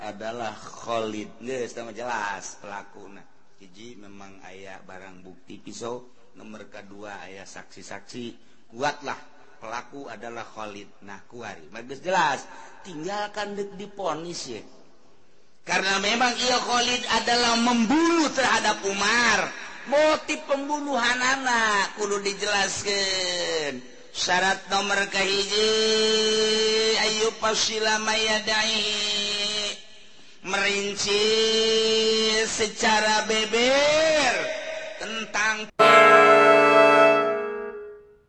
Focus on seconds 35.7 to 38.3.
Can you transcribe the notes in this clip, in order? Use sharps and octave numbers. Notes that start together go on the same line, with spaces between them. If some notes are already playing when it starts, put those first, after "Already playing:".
D3 G#3 A#3 E5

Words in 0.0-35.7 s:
adalah Khalid. Geus sama jelas pelaku nah hiji memang ayah barang bukti pisau nomor kedua ayah saksi-saksi. Kuatlah. pelaku adalah Khalid. Nah kuari. Bagus jelas. Tinggalkan dek diponis ya. Karena memang ia Khalid adalah membunuh terhadap Umar. Motif pembunuhan anak kudu dijelaskan. Syarat nomor kahiji ayu pasilamayadai merinci secara beber tentang